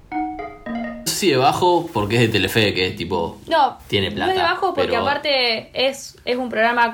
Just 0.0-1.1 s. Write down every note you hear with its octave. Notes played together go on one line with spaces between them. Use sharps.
D#4 F#5
G#4 F5
A#3 D#5
F5
D#5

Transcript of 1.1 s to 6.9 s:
sé si debajo porque es de Telefe, que es tipo... No, Tiene plata, No es de bajo porque pero- aparte es, es un programa,